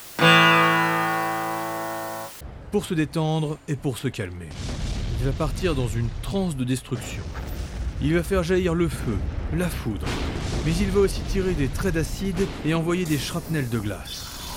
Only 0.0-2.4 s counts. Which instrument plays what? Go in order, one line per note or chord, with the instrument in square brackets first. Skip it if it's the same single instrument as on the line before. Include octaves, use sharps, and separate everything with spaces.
[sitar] A2 E3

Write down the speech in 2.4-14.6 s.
Pour se détendre et pour se calmer. Il va partir dans une transe de destruction. Il va faire jaillir le feu, la foudre, mais il va aussi tirer des traits d'acide et envoyer des shrapnels de glace.